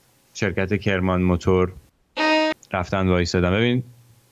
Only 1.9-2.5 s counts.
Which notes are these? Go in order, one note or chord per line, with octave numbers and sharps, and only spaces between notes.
D#4